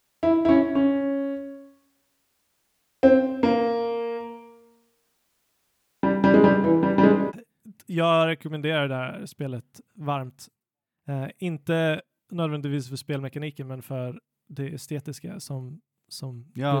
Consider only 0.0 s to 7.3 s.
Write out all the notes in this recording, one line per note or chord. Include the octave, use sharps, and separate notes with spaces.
E4
E4
C#4
C#4
C4
A#3
G3
G3
G#3
G3
E3
G3
G3
G#3